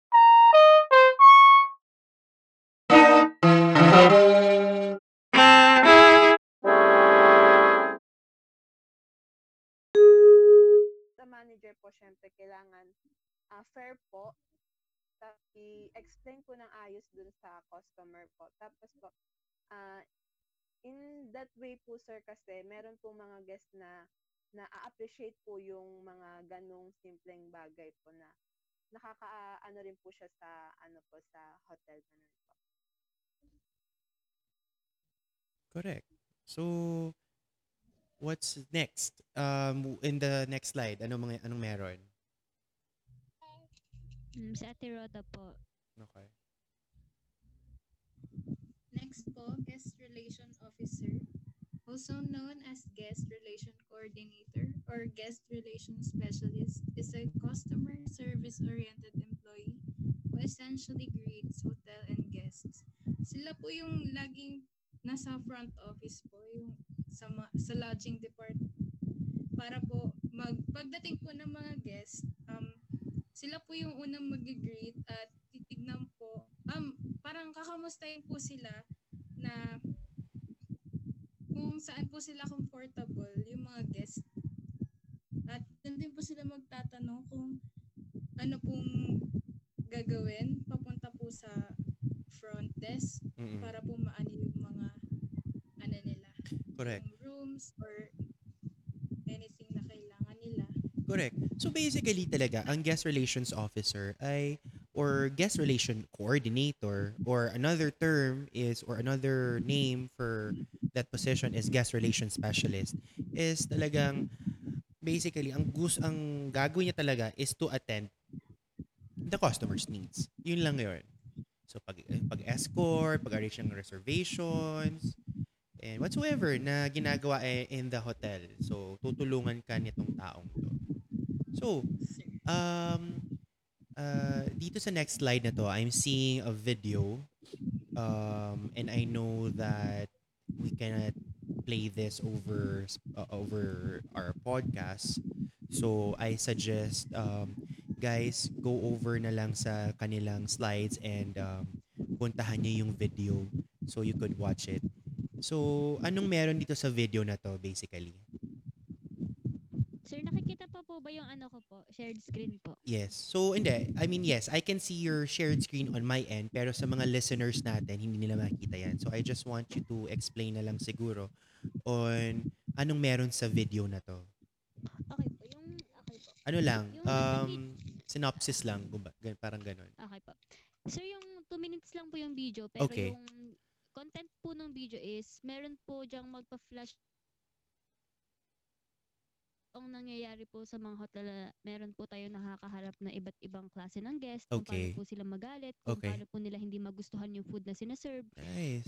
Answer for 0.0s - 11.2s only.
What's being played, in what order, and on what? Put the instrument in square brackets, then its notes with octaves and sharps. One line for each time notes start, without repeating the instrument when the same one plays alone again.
[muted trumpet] A#5
D#5
C5
C#6
[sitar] A#3 D4 D#4
E3
C#3 E3
F3 G3 B3
G3
[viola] C4 A5
E4 G#4
[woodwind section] G3 A3 C4 C#4 E4 G#4
[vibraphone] G#4